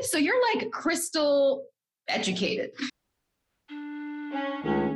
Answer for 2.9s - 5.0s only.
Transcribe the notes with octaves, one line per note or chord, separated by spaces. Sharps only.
D4
C#4
C#2 D#3 A3 C#4 G#4